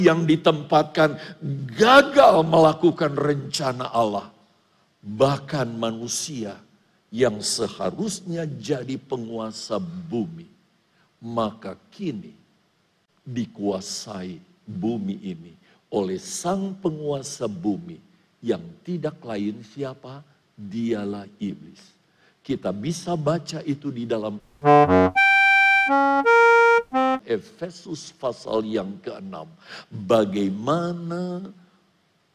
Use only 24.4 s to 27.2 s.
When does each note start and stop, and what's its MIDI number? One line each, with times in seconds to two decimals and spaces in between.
24.64 24.83 50
24.86 25.06 42
25.16 25.88 79
25.88 26.20 61
26.25 26.78 70
26.94 27.14 60